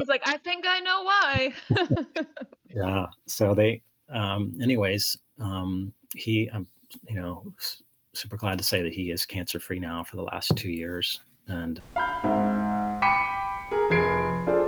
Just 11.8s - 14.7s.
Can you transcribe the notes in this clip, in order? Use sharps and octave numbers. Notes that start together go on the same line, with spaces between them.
F5 B5 G6
G#2 C4 E5
G5 B5 D6 B6 C#7 D#7
G#4 A#4
F1 G#4 G#6 C7 D7
D4 F4 G#4 A4 C5 D5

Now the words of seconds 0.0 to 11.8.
He's like, I think I know why. yeah. So they, um, anyways, um, he, I'm, you know, super glad to say that he is cancer free now for the last two years. And,